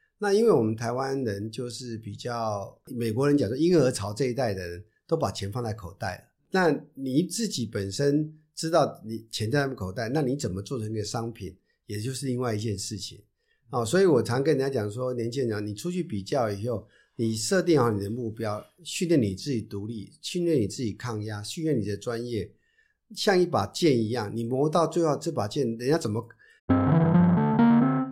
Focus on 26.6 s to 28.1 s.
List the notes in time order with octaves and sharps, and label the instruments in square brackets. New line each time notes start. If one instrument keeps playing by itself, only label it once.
[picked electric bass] G2 C4
D3
E3
G2
F3
G2
D3 A3
D3
A#3
D3
C4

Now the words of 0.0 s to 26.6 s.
那因为我们台湾人就是比较美国人讲说婴儿潮这一代的人都把钱放在口袋了。那你自己本身知道你钱在他们口袋，那你怎么做成一个商品，也就是另外一件事情。哦，所以我常跟人家讲说，年轻人，你出去比较以后，你设定好你的目标，训练你自己独立，训练你自己抗压，训练你的专业，像一把剑一样，你磨到最后这把剑，人家怎么？